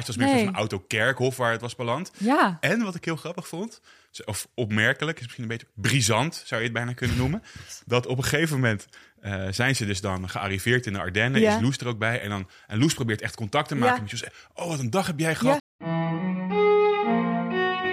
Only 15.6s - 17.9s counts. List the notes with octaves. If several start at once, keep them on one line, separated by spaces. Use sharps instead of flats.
E3
F#3
G#4
F3 A#3
F#4